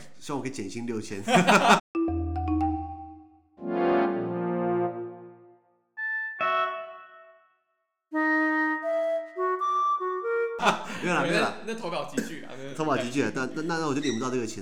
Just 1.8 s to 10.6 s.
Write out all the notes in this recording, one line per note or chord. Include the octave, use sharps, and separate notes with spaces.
E4
E2
F#5
D#4
G5
F3 G3 A3 B3 C#4 F4
A#2 F3
A5
F#4 E5
D#4
E5
F#4
D6
F#4
A#4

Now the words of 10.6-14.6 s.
有啦，没有啦。那投保集聚啊，投保集聚啊，那那那我就领不到这个钱。